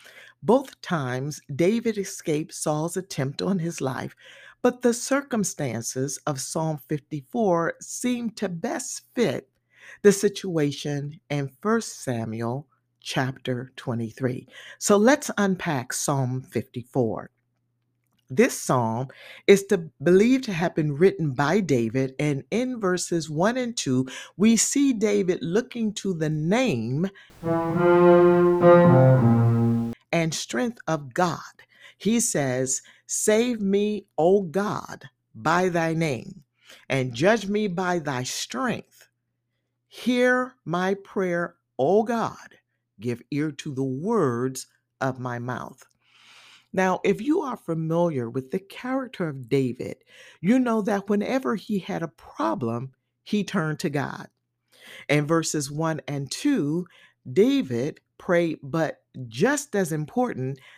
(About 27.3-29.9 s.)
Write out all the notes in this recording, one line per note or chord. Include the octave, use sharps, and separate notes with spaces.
E3
F3
F3
C3
A#2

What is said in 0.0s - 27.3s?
Both times, David escaped Saul's attempt on his life, but the circumstances of Psalm 54 seem to best fit the situation in 1 Samuel chapter 23. So let's unpack Psalm 54. This psalm is to believed to have been written by David, and in verses 1 and 2, we see David looking to the name